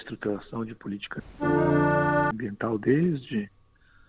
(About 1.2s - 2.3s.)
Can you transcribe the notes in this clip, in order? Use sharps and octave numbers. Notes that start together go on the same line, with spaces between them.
F2 D3 F3 D4
D#4
D4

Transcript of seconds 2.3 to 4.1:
ambiental desde